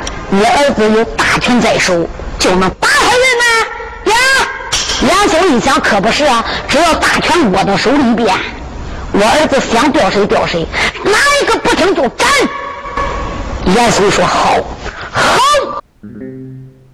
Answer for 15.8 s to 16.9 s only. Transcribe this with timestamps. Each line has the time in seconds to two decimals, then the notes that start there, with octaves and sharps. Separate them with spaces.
16.03 G#2
16.09 B2
16.15 G#2
16.21 C3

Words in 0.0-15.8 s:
你儿子有大权在手，就能打发人吗？呀！严嵩一想，可不是啊！只要大权握到手里边，我儿子想调谁调谁，哪一个不听就斩。严嵩说：“好，好，